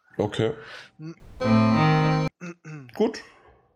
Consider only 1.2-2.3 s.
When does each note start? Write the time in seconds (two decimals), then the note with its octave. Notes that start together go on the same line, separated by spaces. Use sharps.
1.41 A2 C4
1.75 D#3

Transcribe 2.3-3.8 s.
gut.